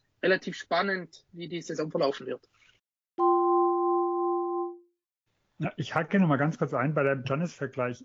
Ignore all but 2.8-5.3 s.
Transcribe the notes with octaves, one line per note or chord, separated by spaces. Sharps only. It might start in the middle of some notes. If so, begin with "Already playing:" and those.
F4 G5 C6